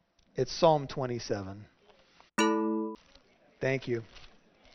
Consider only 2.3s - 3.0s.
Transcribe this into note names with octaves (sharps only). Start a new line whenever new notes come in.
A3 E4 A4 B5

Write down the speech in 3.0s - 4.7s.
Thank you.